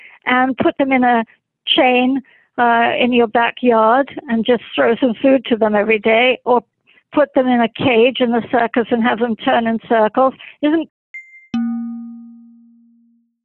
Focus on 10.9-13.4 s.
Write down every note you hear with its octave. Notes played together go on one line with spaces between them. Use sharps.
C7
A#3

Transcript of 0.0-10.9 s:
and put them in a chain uh, in your backyard and just throw some food to them every day or put them in a cage in the circus and have them turn in circles isn't